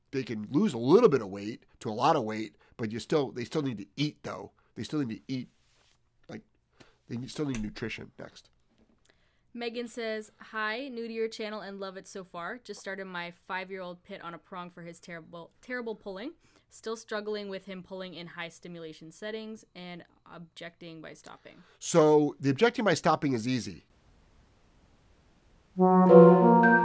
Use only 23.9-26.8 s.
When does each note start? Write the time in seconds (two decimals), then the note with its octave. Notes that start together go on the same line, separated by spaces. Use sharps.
25.77 F#3
26.07 F3 F4 B4 C#5
26.40 A#3
26.63 G6